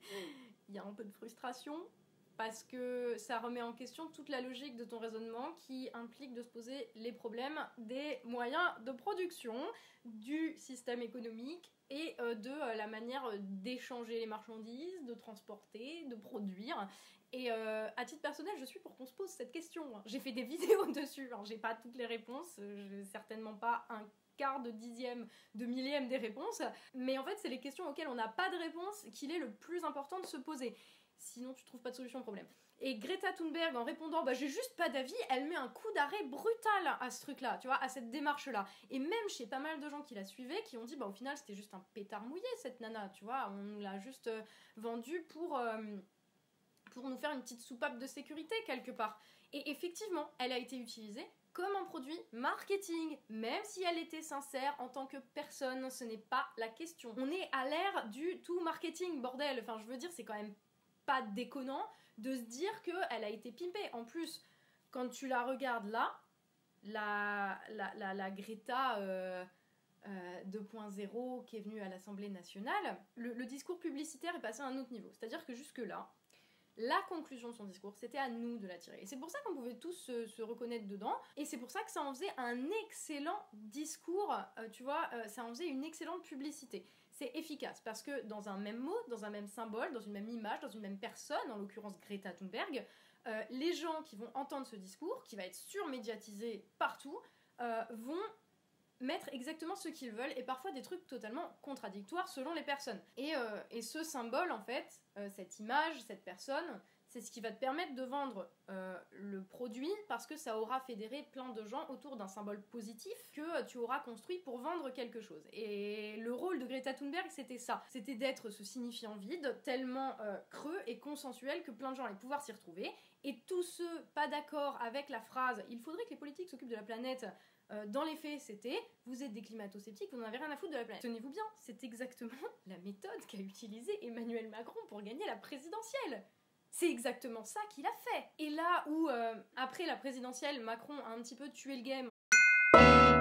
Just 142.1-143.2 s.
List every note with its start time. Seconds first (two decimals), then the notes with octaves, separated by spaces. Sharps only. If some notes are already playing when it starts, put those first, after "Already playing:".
142.32 F#6 C7 D#7
142.74 D#2 B3 C#4 E5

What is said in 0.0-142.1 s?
il y a un peu de frustration, parce que ça remet en question toute la logique de ton raisonnement qui implique de se poser les problèmes des moyens de production, du système économique et euh, de euh, la manière d'échanger les marchandises, de transporter, de produire. Et euh, à titre personnel, je suis pour qu'on se pose cette question. J'ai fait des vidéos dessus, hein. j'ai pas toutes les réponses, j'ai certainement pas un quart de dixième, de millième des réponses, mais en fait c'est les questions auxquelles on n'a pas de réponse qu'il est le plus important de se poser sinon tu trouves pas de solution au problème. Et Greta Thunberg, en répondant, bah j'ai juste pas d'avis, elle met un coup d'arrêt brutal à ce truc-là, tu vois, à cette démarche-là. Et même chez pas mal de gens qui la suivaient, qui ont dit, bah au final c'était juste un pétard mouillé cette nana, tu vois, on l'a juste euh, vendue pour, euh, pour nous faire une petite soupape de sécurité quelque part. Et effectivement, elle a été utilisée comme un produit marketing, même si elle était sincère en tant que personne, ce n'est pas la question. On est à l'ère du tout marketing, bordel. Enfin, je veux dire, c'est quand même pas déconnant de se dire qu'elle a été pimpée. En plus, quand tu la regardes là, la, Greta 2.0 euh, euh, qui est venue à l'Assemblée nationale, le, discours publicitaire est passé à un autre niveau. C'est-à-dire que jusque-là, la conclusion de son discours, c'était à nous de la tirer. Et c'est pour ça qu'on pouvait tous se, reconnaître dedans. Et c'est pour ça que ça en faisait un excellent discours, euh, tu vois, ça en faisait une excellente publicité. C'est efficace parce que dans un même mot, dans un même symbole, dans une même image, dans une même personne, en l'occurrence Greta Thunberg, euh, les gens qui vont entendre ce discours, qui va être surmédiatisé partout, vont mettre exactement ce qu'ils veulent et parfois des trucs totalement contradictoires selon les personnes. Et, euh, ce symbole, en fait, euh, cette image, cette personne, c'est ce qui va te permettre de vendre euh, le produit parce que ça aura fédéré plein de gens autour d'un symbole positif que tu auras construit pour vendre quelque chose. Et le rôle de Greta Thunberg, c'était ça. C'était d'être ce signifiant vide, tellement creux et consensuel que plein de gens allaient pouvoir s'y retrouver. Et tous ceux pas d'accord avec la phrase il faudrait que les politiques s'occupent de la planète euh, dans les faits, c'était vous êtes des climato-sceptiques, vous n'en avez rien à foutre de la planète. Tenez-vous bien, c'est exactement la méthode qu'a utilisée Emmanuel Macron pour gagner la présidentielle. C'est exactement ça qu'il a fait. Et là où, euh, après la présidentielle, Macron a un petit peu tué le game